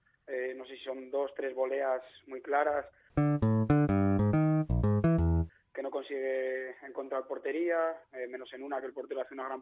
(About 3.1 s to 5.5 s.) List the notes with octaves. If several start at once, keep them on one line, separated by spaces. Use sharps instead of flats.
D3
A2
D3
G2
G#2
D#3
A#1
G#2
E3
E2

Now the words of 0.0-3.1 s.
eh, no sé si son dos, tres voleas muy claras,